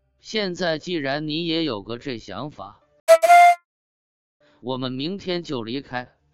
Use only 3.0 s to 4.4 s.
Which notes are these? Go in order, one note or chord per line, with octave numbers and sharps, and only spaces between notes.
E5
E5
F5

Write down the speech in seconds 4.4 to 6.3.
我们明天就离开。